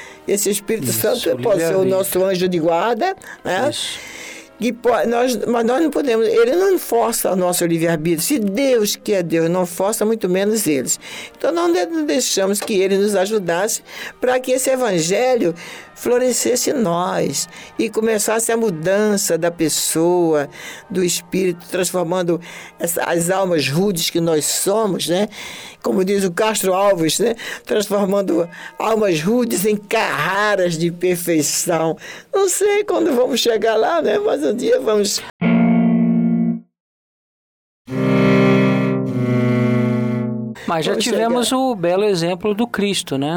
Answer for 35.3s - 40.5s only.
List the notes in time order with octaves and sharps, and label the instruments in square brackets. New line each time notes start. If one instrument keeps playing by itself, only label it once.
[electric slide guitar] F3 A3 A#3 C#5
[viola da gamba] C3 D#3 G3
B2 A3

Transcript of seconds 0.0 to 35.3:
Esse Espírito Isso, Santo pode ser o nosso anjo de guarda, né? Isso que nós, mas nós não podemos, ele não força o nosso livre-arbítrio. Se Deus que é Deus não força, muito menos eles. Então não deixamos que ele nos ajudasse para que esse evangelho florescesse em nós e começasse a mudança da pessoa, do espírito, transformando essa, as almas rudes que nós somos, né? Como diz o Castro Alves, né? Transformando almas rudes em carraras de perfeição. Não sei quando vamos chegar lá, né? Mas um dia vamos.